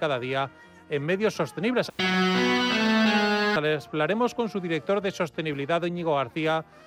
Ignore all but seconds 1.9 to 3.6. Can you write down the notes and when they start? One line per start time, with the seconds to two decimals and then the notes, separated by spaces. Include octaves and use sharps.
2.00 F#3
2.35 B3
2.70 A3
3.06 G#3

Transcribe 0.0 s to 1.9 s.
cada día en medios sostenibles.